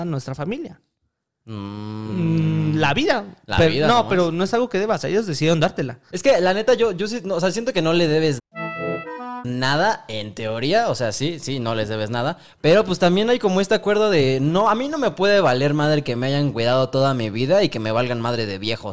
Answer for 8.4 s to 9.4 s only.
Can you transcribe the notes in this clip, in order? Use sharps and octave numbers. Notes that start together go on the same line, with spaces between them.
E3 A3 E5
F2 C3 E3
D#4 B4
B3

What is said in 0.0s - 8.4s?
a nuestra familia. Mm. La vida. La Pero- vida no, nomás. pero no es algo que debas, ellos decidieron dártela. Es que la neta, yo, yo sí, no, o sea, siento que no le debes